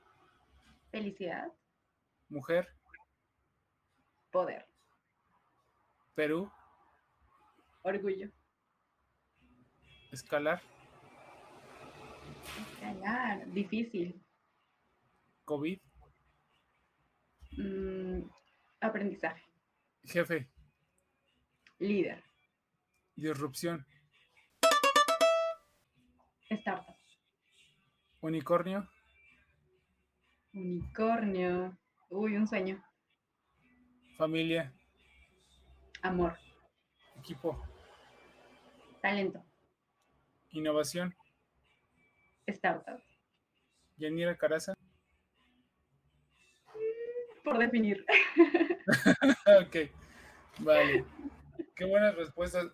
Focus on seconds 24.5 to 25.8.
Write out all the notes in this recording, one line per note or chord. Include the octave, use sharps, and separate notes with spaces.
E5
D5
C#5
D5
E5
E5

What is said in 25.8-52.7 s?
Startup. Unicornio. Unicornio. Uy, un sueño. Familia. Amor. Equipo. Talento. Innovación. Startup. Yanira Caraza. Por definir. ok, vale. Qué buenas respuestas.